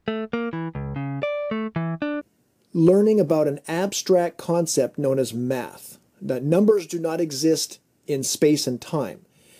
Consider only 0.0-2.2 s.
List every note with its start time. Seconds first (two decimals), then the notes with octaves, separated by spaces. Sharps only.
0.08 A3
0.33 A#3
0.53 E3
0.75 C#2
0.96 C#3
1.23 D5
1.51 A3
1.76 E3
2.02 D4